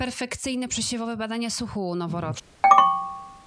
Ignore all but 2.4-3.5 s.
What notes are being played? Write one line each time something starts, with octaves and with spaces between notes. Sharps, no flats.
G5
D6
C#6